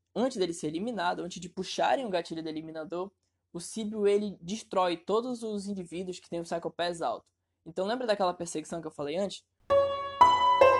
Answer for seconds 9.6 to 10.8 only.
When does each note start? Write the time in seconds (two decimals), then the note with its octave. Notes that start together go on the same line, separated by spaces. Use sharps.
9.70 C#5
10.21 B5
10.61 C5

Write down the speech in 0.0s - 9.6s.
antes dele ser eliminado, antes de puxarem o gatilho do eliminador, o Síbio ele destrói todos os indivíduos que têm o psychopath alto. Então lembra daquela perseguição que eu falei antes?